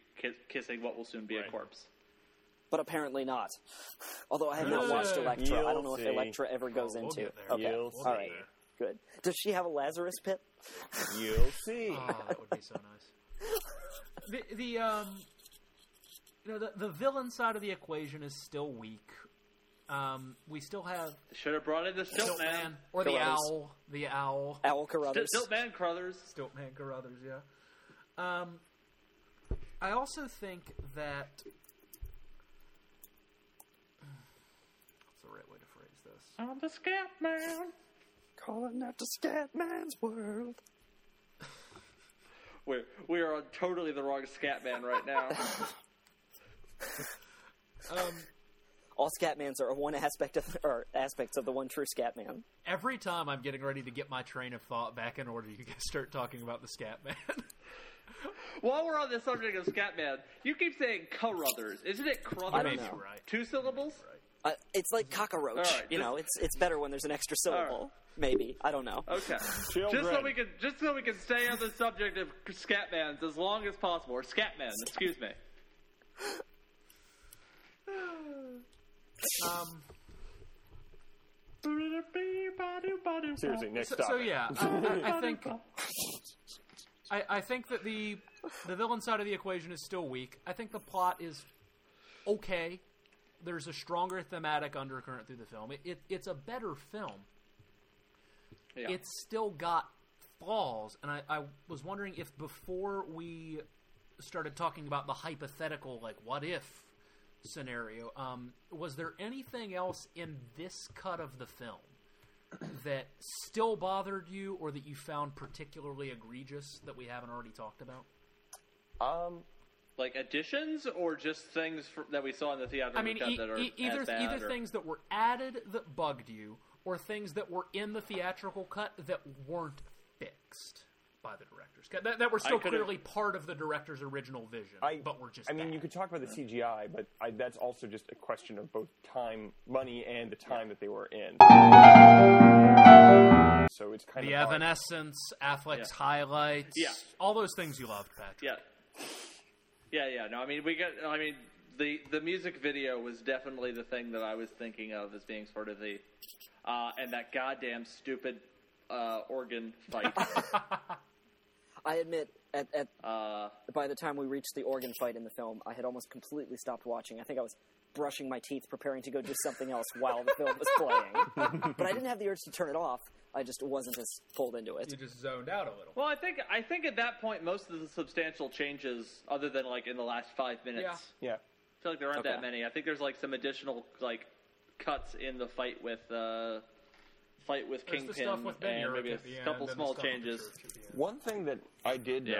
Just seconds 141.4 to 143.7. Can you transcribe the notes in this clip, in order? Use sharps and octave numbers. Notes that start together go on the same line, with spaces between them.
G#5
A#2 G5 A5
B3 F#5 G#5
F5 G5
A#2 F5 G5
G3
A#2
B3
G5
A#2 E5 F#5
G3
E2